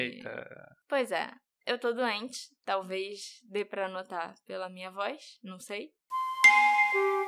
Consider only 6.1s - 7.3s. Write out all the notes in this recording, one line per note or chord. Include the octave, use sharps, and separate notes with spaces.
C6
G#5 C7
G4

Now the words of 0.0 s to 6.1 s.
Eita! Pois é, eu tô doente, talvez dê para notar pela minha voz, não sei.